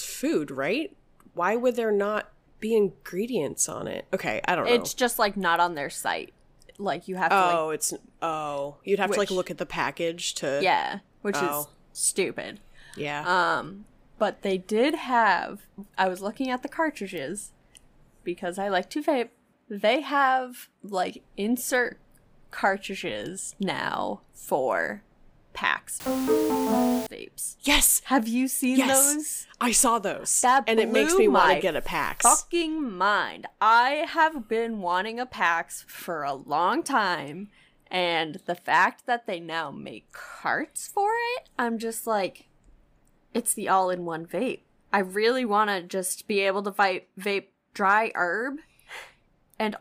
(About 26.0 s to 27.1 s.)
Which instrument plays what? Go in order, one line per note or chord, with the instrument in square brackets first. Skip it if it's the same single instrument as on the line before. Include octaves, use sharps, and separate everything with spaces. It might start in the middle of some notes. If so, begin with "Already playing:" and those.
[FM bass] C4 [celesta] C5
[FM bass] D#4 [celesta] A4
[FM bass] C4 [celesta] A5
[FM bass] A3
[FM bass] B3 [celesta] E5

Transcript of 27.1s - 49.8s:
vapes. yes. Have you seen Yes. those? I saw those. That and it makes me want to get a PAX. Fucking mind. I have been wanting a PAX for a long time, and the fact that they now make carts for it, I'm just like, it's the all-in-one vape. I really want to just be able to vape, vape dry herb, and